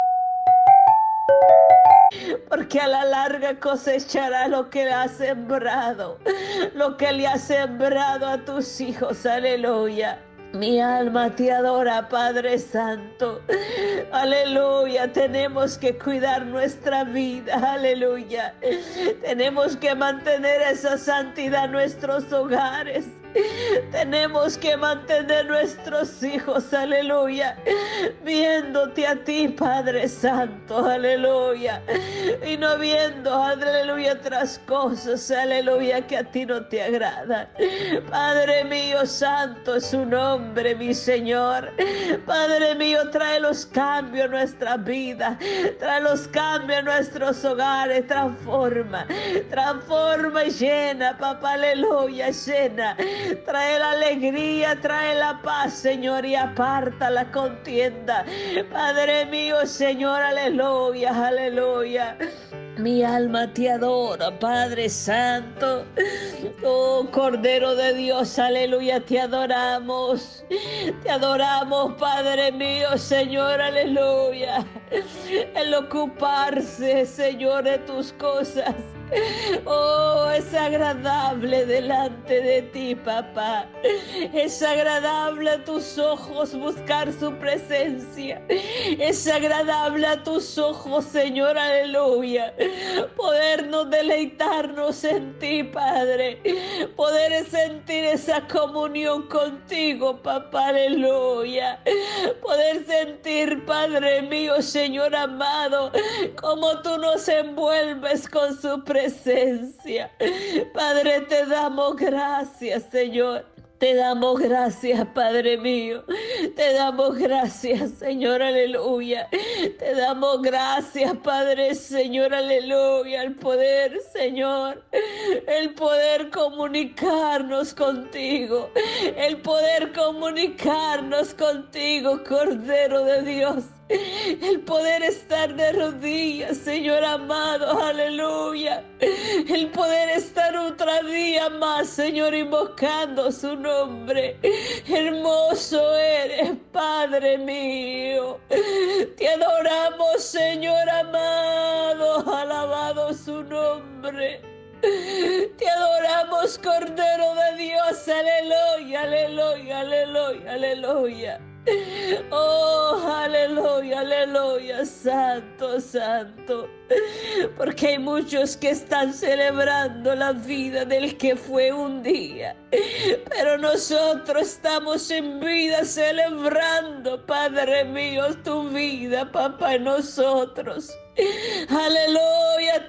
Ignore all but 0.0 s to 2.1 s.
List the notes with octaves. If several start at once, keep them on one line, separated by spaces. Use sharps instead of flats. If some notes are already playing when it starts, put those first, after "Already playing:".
Already playing: F#5
F#5
G5
A5
C#5
F#5
E5
F#5
A5
G5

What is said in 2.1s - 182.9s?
porque a la larga cosechará lo que ha sembrado, lo que le ha sembrado a tus hijos, aleluya. Mi alma te adora, Padre Santo. Aleluya. Tenemos que cuidar nuestra vida. Aleluya. Tenemos que mantener esa santidad en nuestros hogares. Tenemos que mantener nuestros hijos, aleluya, viéndote a ti, Padre Santo, aleluya, y no viendo, aleluya, otras cosas, aleluya, que a ti no te agradan. Padre mío, Santo es su nombre, mi Señor. Padre mío, trae los cambios a nuestra vida, trae los cambios a nuestros hogares, transforma, transforma y llena, papá, aleluya, llena Trae la alegría, trae la paz, Señor, y aparta la contienda. Padre mío, Señor, aleluya, aleluya. Mi alma te adora, Padre Santo. Oh Cordero de Dios, aleluya, te adoramos. Te adoramos, Padre mío, Señor, aleluya. El ocuparse, Señor, de tus cosas. Oh, es agradable delante de ti, papá. Es agradable a tus ojos buscar su presencia. Es agradable a tus ojos, Señor, aleluya. Podernos deleitarnos en ti, Padre. Poder sentir esa comunión contigo, papá, aleluya. Poder sentir, Padre mío, Señor amado, como tú nos envuelves con su presencia presencia. Padre, te damos gracias, Señor. Te damos gracias, Padre mío. Te damos gracias, Señor, aleluya. Te damos gracias, Padre, Señor, aleluya. El poder, Señor. El poder comunicarnos contigo. El poder comunicarnos contigo, Cordero de Dios. El poder estar de rodillas, Señor amado, aleluya. El poder estar otro día más, Señor, invocando su nombre. Hermoso eres, Padre mío. Te adoramos, Señor amado, alabado su nombre. Te adoramos, Cordero de Dios, aleluya, aleluya, aleluya, aleluya. Oh, aleluya, aleluya, santo, santo. Porque hay muchos que están celebrando la vida del que fue un día. Pero nosotros estamos en vida celebrando, Padre mío, tu vida, papá, nosotros. Aleluya,